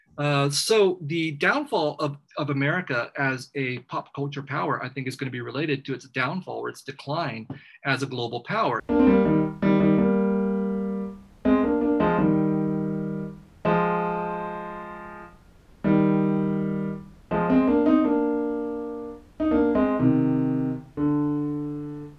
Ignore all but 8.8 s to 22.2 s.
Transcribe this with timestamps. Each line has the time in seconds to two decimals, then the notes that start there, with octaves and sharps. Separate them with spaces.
8.89 A#3 D4
8.99 C4
9.07 G3 A#3
9.25 D#3 G3
9.62 D#3 G3
9.80 D#3 G3
9.98 G3 A#3
11.45 G#3 C4
11.63 A#3 D4
11.81 A#3 D4
12.00 F3 G#3
12.18 D#3 G3
13.65 F3 G#3
15.84 D#3 G3
17.31 F3 G#3
17.49 G#3 C4
17.67 A#3 D4
17.86 C4 D#4
18.04 A#3 D4
19.40 D#4
19.51 A#3 D4
19.75 G#3 C4
19.99 C3 D#3
20.97 D3